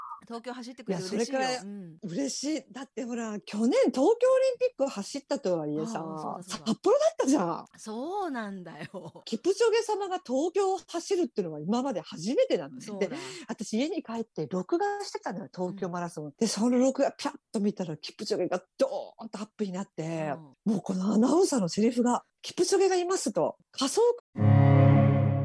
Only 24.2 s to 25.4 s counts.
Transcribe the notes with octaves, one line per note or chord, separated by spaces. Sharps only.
G#2 C#3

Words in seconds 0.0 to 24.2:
東京走ってくれて嬉しいよいうん嬉しい。だってほら、去年東京オリンピック走ったとはいえさ札幌だったじゃん。そうなんだよキプチョゲ様が東京を走るっていうのは今まで初めてなんだよ。で私家に帰って録画してたのよ、東京マラソン。で、その録画ピャッと見たら、キプチョゲがドーンとアップになって、うんもうこのアナウンサーのセリフが、キプチョゲがいますと、仮想